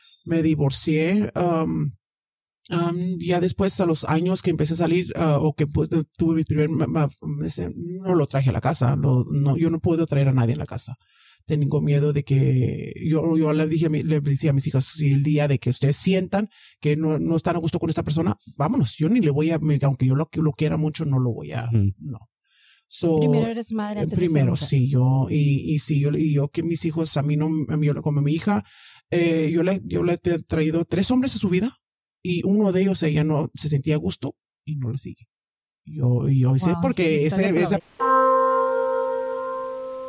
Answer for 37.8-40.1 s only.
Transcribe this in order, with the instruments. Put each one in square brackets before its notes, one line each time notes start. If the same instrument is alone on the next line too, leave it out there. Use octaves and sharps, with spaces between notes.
[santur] C4 [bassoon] A#4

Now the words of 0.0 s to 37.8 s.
Me divorcié, um, um, ya después a los años que empecé a salir ah, o que pues tuve mi primer no lo traje a la casa lo- no yo no puedo traer a nadie a la casa. Tengo miedo de que yo, yo le dije a mi- le decía a mis hijos si el día de que ustedes sientan que no, no están a gusto con esta persona vámonos yo ni le voy a aunque yo lo, lo quiera mucho no lo voy a no So, Primero eres madre antes de ser primero, mujer. sí, yo, y, y sí, yo, y yo que mis hijos, a mí no, a mí, como mi hija, eh, yo le, yo le he traído tres hombres a su vida y uno de ellos ella no se sentía a gusto y no le sigue. Yo, yo sé Wow, porque ese, esa provecho.